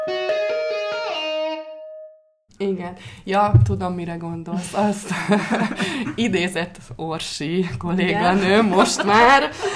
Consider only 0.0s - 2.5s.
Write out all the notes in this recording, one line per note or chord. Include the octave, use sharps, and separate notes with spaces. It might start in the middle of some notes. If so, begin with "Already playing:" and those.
Already playing: D#5
F#4
G#4 D#5
A#4
G#4
A#4
D#4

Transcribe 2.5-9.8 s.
Igen. Ja, tudom, mire gondolsz. Azt idézett Orsi kolléganő most már.